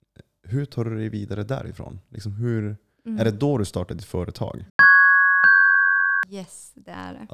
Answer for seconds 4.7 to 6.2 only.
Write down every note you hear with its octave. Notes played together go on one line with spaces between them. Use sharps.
C#6 F#6 G#6
G6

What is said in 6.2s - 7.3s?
Yes, det är det.